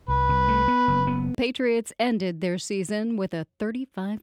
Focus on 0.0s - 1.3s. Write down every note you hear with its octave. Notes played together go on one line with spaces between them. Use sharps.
C2 B4
C2
A3
B3
F#1
B3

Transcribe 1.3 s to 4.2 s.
Patriots ended their season with a 35